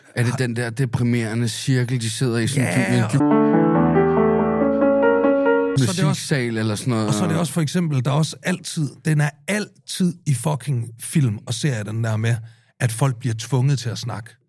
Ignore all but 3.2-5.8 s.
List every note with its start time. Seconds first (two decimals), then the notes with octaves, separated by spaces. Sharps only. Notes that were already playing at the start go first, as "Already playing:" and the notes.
Already playing: D3
3.31 A3
3.53 E3
3.75 E2
3.95 G4
4.17 A3
4.39 A3
4.61 C#4
4.81 C#4
5.02 A#4
5.24 C#4
5.46 A#4